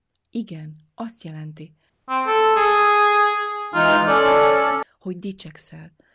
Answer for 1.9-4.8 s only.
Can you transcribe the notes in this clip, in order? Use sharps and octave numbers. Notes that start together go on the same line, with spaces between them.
C4
A4
G#4
E3 G#3 D#4 F4
C#4 A4 D5